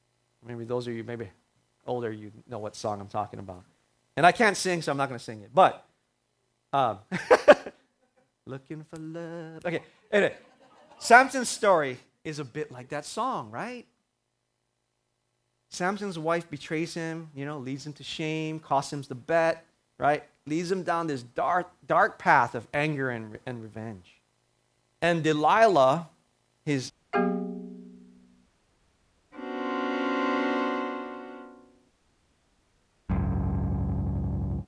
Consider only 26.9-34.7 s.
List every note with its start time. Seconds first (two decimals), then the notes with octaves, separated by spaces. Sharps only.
27.13 F#3 A#3 B3 G4 G#4 F5
29.35 B3 C#4 D4 F4 F#4 C5
33.10 G#1 C#2 F#2